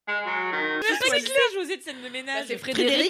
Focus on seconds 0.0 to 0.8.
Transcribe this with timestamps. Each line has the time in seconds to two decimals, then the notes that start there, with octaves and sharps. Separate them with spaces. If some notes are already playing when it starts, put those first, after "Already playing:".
0.07 G#3
0.26 F#3
0.52 D#3